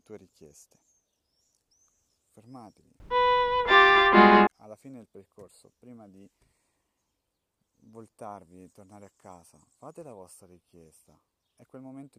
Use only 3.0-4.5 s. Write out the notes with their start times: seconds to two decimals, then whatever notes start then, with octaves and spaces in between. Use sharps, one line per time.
3.12 B4
3.67 F4 G4 D6 A6
4.12 G3 G#3 B3 F4 F#4 G#4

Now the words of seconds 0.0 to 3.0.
tue richieste. Fermatevi